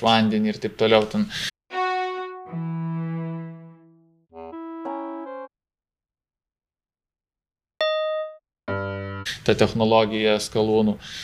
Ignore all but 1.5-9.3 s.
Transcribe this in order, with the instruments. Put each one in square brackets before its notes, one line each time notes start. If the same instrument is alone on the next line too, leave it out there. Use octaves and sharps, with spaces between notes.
[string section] F#4
E3
[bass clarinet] E2
E4
[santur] C#4 G5 A#5
[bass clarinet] C5
[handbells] D#5
[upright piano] G2